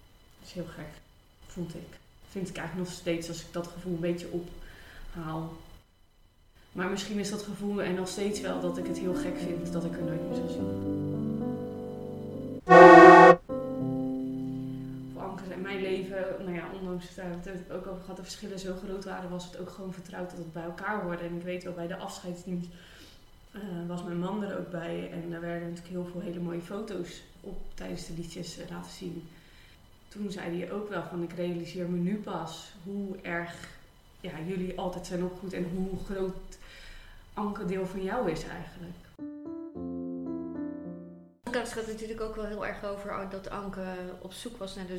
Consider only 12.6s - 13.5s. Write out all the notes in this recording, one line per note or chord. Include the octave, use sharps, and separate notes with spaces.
E3 F3 F#4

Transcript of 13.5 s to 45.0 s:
Voor Anke in mijn leven, nou ja, ondanks hebben we het ook over gehad, de verschillen zo groot waren, was het ook gewoon vertrouwd dat het bij elkaar hoorde. En ik weet wel, bij de afscheidsdienst eh, was mijn man er ook bij. En daar werden natuurlijk heel veel hele mooie foto's op tijdens de liedjes eh, laten zien. Toen zei hij ook wel van, ik realiseer me nu pas hoe erg ja, jullie altijd zijn opgevoed en hoe groot Anke deel van jou is eigenlijk. Het gaat natuurlijk ook wel heel erg over dat Anke op zoek was naar de